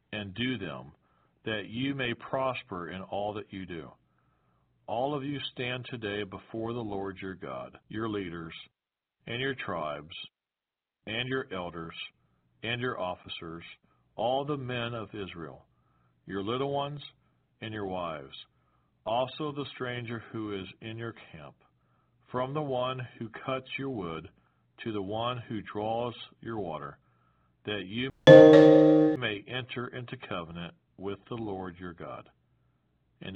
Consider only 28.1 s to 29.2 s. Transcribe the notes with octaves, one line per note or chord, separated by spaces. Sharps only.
D#3 C5
C#5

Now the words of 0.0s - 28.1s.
and do them, that you may prosper in all that you do. All of you stand today before the Lord your God, your leaders, and your tribes, and your elders, and your officers, all the men of Israel, your little ones, and your wives, also the stranger who is in your camp, from the one who cuts your wood to the one who draws your water, that you